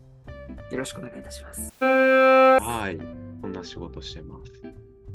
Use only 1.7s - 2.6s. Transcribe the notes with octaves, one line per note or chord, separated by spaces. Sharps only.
C4